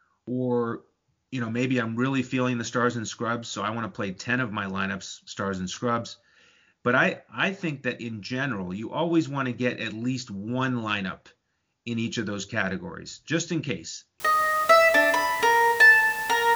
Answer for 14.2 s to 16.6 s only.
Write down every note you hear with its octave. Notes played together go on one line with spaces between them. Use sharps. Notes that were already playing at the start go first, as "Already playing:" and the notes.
D#5
E5
D4
B5
A#4
A5
A#4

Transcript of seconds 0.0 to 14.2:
or you know, maybe I'm really feeling the stars and scrubs, so I want to play 10 of my lineups stars and scrubs. But I, I think that in general, you always want to get at least one lineup in each of those categories, just in case.